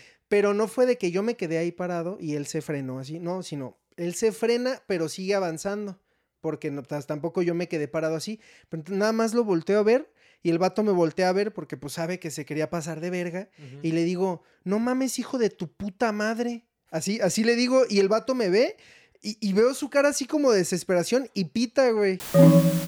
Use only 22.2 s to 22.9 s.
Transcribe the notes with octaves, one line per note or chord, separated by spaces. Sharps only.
E3 F3 C4 D#4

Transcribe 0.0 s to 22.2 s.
Pero no fue de que yo me quedé ahí parado y él se frenó así, no, sino él se frena, pero sigue avanzando. Porque no, tampoco yo me quedé parado así. Pero nada más lo volteo a ver y el vato me voltea a ver porque pues sabe que se quería pasar de verga. Y le digo, no mames, hijo de tu puta madre. Así, así le digo y el vato me ve y, y veo su cara así como de desesperación y pita, güey.